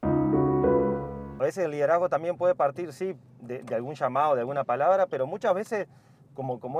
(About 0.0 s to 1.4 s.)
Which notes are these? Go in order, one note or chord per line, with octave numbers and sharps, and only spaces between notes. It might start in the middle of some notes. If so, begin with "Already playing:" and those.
C#2 D#4
C#3 F#4
C#2 B4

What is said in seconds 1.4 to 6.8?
veces el liderazgo también puede partir, sí, de, de algún llamado, de alguna palabra, pero muchas veces, como, como